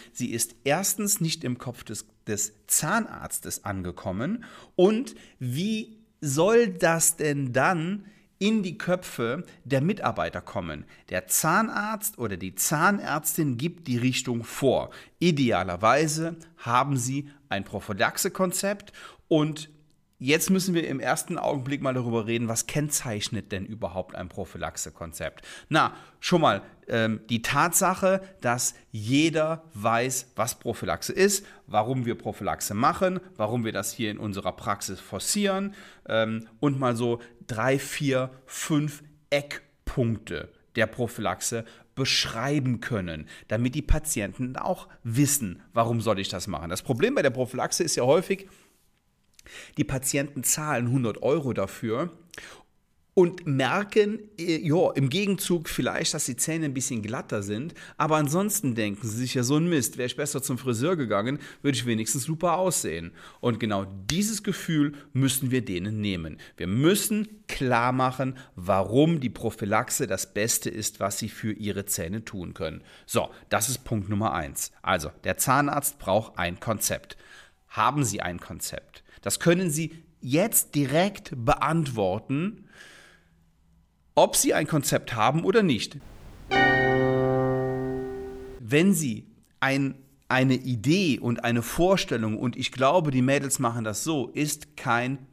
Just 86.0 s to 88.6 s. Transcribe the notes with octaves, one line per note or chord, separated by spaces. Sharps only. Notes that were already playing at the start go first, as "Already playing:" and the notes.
A#1 C3 G4 F#5 G5 A#6